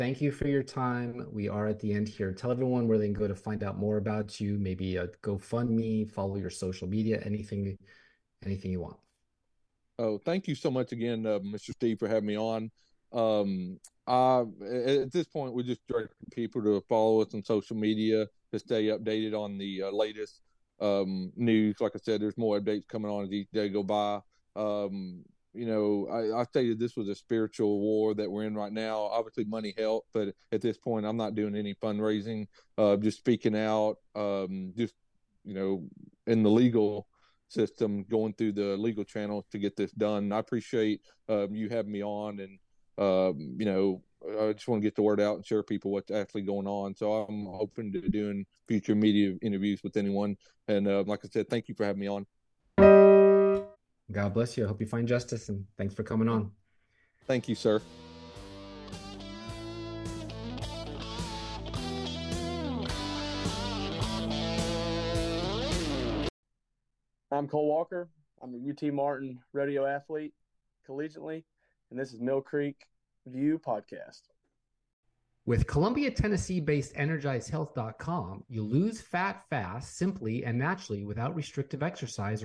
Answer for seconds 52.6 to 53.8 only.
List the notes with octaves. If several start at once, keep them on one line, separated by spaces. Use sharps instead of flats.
G3 G4 D#5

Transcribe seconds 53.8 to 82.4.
God bless you. I hope you find justice and thanks for coming on. Thank you, sir. I'm Cole Walker. I'm a UT Martin rodeo athlete collegiately, and this is Mill Creek View podcast. With Columbia, Tennessee based EnergizedHealth.com, you lose fat fast, simply and naturally without restrictive exercise